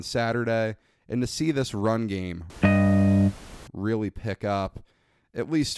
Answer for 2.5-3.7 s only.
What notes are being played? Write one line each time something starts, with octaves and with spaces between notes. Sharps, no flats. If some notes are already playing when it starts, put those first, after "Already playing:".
G2 D#5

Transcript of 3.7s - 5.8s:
really pick up, at least